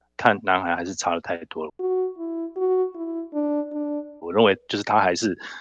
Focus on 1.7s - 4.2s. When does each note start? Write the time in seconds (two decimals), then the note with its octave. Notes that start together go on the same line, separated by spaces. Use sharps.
1.79 F#4
2.18 E4
2.56 F#4
2.95 E4
3.34 D4
3.72 D4